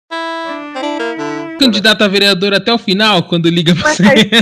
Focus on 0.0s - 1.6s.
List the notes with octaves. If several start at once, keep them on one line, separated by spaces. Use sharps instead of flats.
E4
D4
C4
D4 E4
A#3
D3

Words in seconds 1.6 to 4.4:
candidato a vereador até o final, quando liga pra uma você.